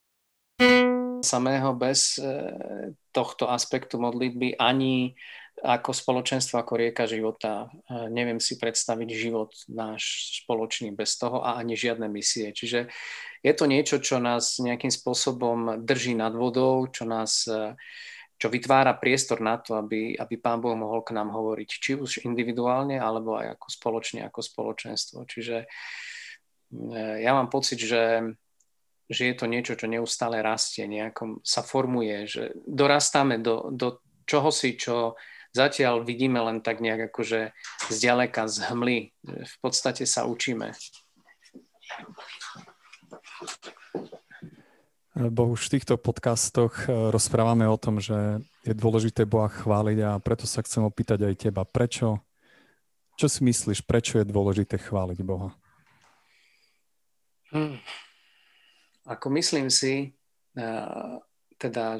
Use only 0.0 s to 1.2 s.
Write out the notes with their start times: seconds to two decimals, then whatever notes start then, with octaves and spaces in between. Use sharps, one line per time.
0.60 B3